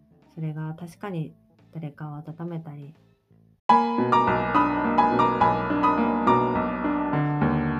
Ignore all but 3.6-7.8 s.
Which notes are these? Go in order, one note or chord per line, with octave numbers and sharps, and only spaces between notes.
A#3 G#5 B5
B2
A#5 D6
B1
D4 B5 D#6
A#3
G#5 B5
B2
A#5 D6
B1 G#5 B5
D4
B5 D#6
A#3
B2 A#5 D6
B1
D4
D3
D#2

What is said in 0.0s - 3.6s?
それが確かに誰かを温めたり